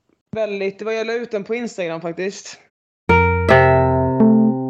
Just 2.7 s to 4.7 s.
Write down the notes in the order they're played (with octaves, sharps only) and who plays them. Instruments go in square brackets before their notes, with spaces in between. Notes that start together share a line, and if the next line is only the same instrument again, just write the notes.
[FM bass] F2 [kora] A#4
[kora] C3 E5
[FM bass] A3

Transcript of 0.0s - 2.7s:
väldigt, det var jag la ut den på Instagram faktiskt.